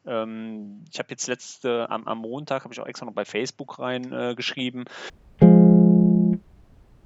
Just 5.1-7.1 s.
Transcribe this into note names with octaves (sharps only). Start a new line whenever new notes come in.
F3 G#3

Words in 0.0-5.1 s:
Ähm, ich habe jetzt letzte, am, am Montag habe ich auch extra noch bei Facebook rein äh, geschrieben,